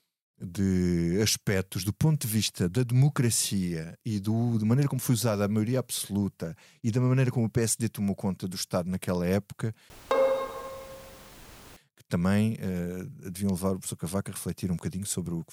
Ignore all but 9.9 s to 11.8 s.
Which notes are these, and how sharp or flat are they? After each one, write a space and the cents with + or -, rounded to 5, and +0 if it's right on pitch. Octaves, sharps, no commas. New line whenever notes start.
C5 +40